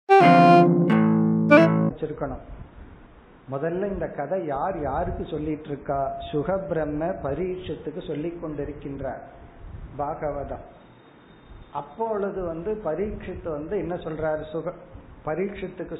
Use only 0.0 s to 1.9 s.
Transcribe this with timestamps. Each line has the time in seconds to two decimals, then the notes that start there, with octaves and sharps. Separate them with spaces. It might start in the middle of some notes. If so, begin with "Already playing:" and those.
0.10 G4
0.20 E2 D3 F3 C4 F4
0.90 A2 E3 A3
1.51 D4
1.57 A2 E3 A3 E4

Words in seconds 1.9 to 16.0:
வச்சிருக்கணும். முதல்ல இந்த கதை யார் யாருக்கு சொல்லிட்டு இருக்கா சுகபிரம்ம பரீட்சத்துக்கு சொல்லி கொண்டிருக்கின்றார் பாகவதம். அப்பொழுது வந்து பரீட்சித்து வந்து என்ன சொல்றாரு? சுக பரீட்சித்துக்கு